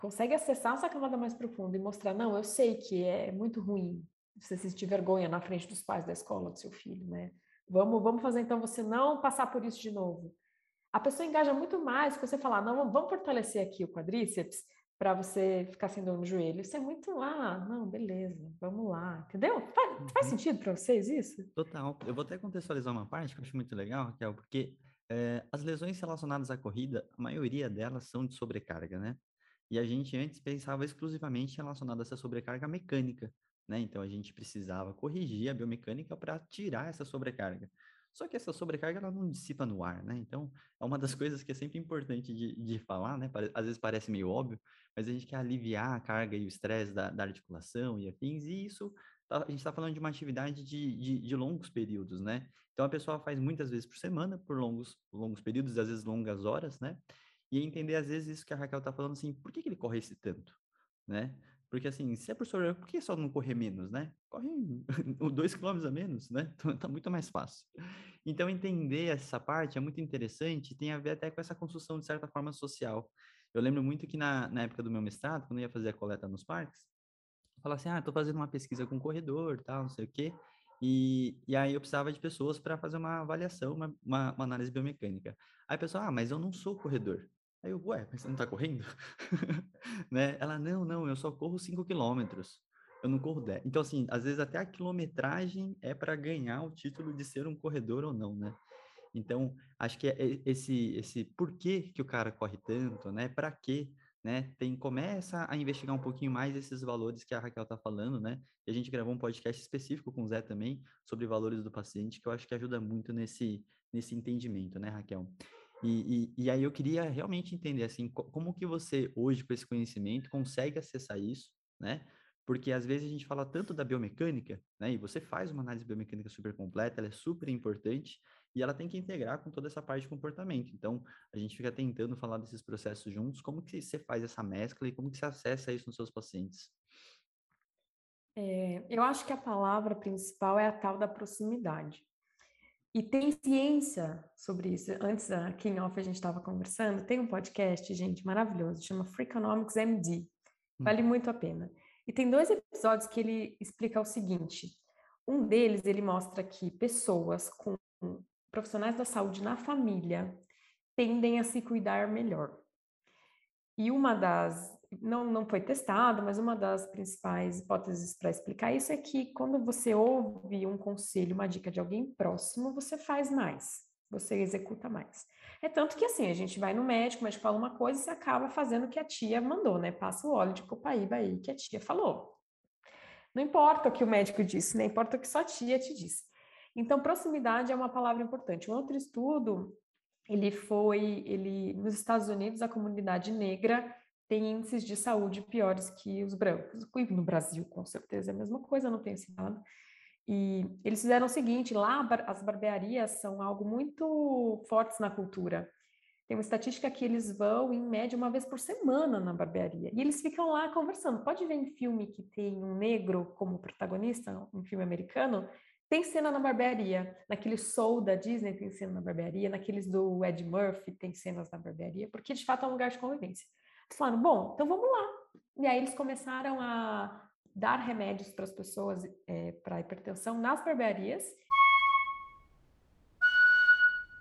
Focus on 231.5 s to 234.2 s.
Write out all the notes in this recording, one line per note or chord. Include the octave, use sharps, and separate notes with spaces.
C#6
F#6